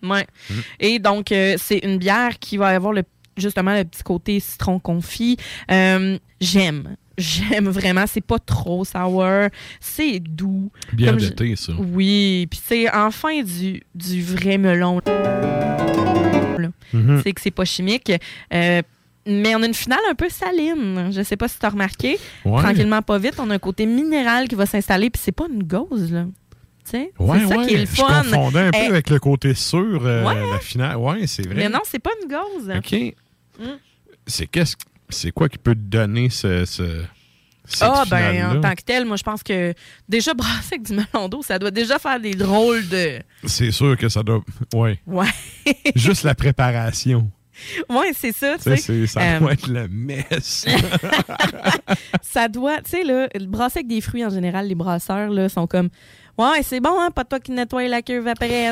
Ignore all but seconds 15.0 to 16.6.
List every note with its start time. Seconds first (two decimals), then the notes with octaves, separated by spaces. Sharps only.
15.06 G3 G#4
15.24 B2
15.42 D3
15.61 D2
15.78 E3 C5
15.87 C#5
15.97 G2 C5
16.06 F#4
16.15 F3 F4
16.24 E4
16.33 C#3 D4
16.42 C#4